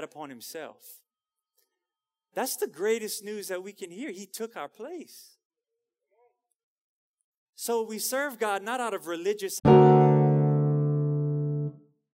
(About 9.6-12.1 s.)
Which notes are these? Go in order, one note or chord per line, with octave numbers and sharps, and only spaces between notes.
D3 A3 C4 F#4 A#4